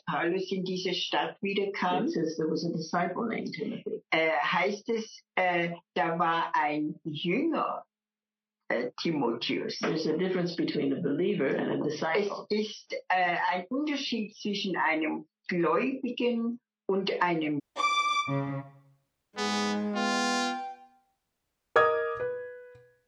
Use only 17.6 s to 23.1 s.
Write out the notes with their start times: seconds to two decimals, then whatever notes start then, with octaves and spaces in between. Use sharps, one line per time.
17.77 D6
18.28 C#3
19.37 G#2 G#3 B3 G#4
19.95 B3 F4 G5
21.76 A#4 D#5 D6 D#6 F6 G#6
22.20 B4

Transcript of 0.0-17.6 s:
Paulus in diese Stadt wiederkam, it says there was a disciple named Timothy. äh, heißt es, äh, da war ein Jünger, äh, Timotheus. There's a difference between a believer and a Es disciple. ist äh, ein Unterschied zwischen einem Gläubigen und einem